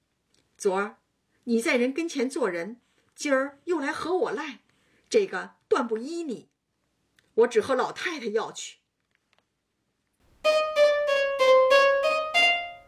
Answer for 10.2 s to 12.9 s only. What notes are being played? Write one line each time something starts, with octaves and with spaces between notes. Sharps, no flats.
D#5
D5
C#5
C5
C#5
D#5
F5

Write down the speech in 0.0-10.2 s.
昨儿你在人跟前做人，今儿又来和我赖，这个断不依你。”我只和老太太要去，